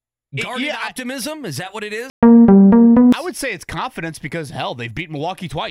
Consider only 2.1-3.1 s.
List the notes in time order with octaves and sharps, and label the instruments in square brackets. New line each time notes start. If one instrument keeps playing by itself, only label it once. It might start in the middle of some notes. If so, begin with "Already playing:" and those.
[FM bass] A#3
G3
A#3
B3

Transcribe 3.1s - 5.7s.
I would say it's confidence because hell, they've beat Milwaukee twice.